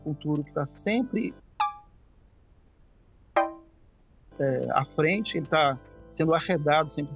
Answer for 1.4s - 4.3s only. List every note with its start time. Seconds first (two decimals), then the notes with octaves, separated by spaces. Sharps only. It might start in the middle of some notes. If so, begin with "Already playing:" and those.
1.60 G#5 D6
3.36 E4 D5 D#5 G5 C6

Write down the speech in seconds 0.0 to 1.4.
futuro que está sempre